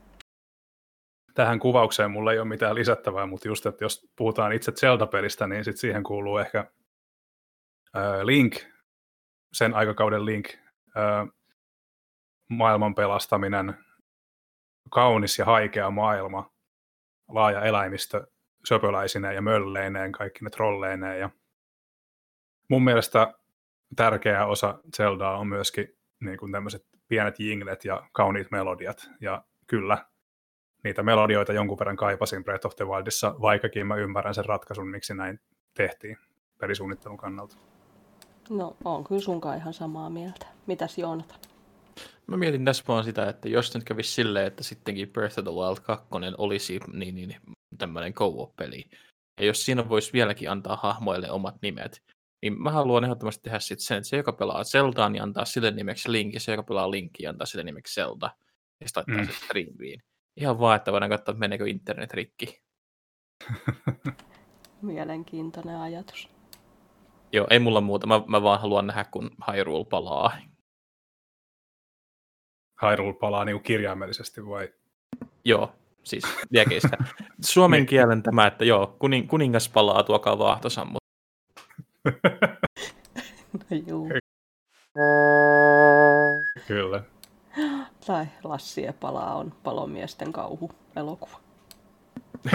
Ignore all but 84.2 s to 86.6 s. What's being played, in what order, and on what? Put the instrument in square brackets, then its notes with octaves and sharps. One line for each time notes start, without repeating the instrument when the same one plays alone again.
[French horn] D3 [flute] G#6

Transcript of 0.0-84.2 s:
tähän kuvaukseen mulla ei ole mitään lisättävää, mutta just, että jos puhutaan itse Zelda-pelistä, niin sit siihen kuuluu ehkä äh, Link, sen aikakauden Link, äh, maailman pelastaminen, kaunis ja haikea maailma, laaja eläimistö söpöläisineen ja mölleineen, kaikki ne trolleineen. Ja mun mielestä tärkeä osa Zeldaa on myöskin niin kuin tämmöiset pienet jinglet ja kauniit melodiat. Ja kyllä, niitä melodioita jonkun verran kaipasin Breath of the Wildissa, vaikkakin mä ymmärrän sen ratkaisun, miksi näin tehtiin pelisuunnittelun kannalta. No, on kyllä sunkaan ihan samaa mieltä. Mitäs Joonatan? Mä mietin tässä vaan sitä, että jos nyt kävisi silleen, että sittenkin Breath of the Wild 2 olisi niin, niin, tämmöinen co-op-peli, ja jos siinä voisi vieläkin antaa hahmoille omat nimet, niin mä haluan ehdottomasti tehdä sitten sen, että se, joka pelaa Zeldaa, niin antaa sille nimeksi Link, ja se, joka pelaa Linkia, antaa sille nimeksi Zelda, ja sitten laittaa mm. se streamiin. Ihan vaan, että voidaan katsoa, meneekö internet rikki. Mielenkiintoinen ajatus. Joo, ei mulla muuta. Mä, mä vaan haluan nähdä, kun Hyrule palaa. Hyrule palaa niin kirjaimellisesti vai? Joo, siis liekeistä. Suomen niin. kielen tämä, että joo, kuning, kuningas palaa, tuokaa vaahtosa, mutta... no, juu.